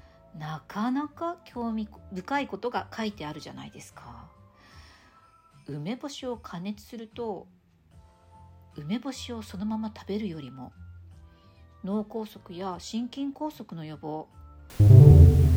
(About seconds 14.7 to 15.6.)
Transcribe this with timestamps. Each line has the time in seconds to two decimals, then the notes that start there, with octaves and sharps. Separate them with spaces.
14.80 G#2
14.90 C3
15.00 D3
15.10 E2